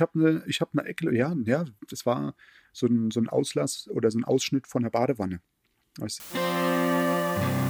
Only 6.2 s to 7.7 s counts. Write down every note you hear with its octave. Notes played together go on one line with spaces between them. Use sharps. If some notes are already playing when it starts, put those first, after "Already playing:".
F3 C4 C5 D5
G2 C3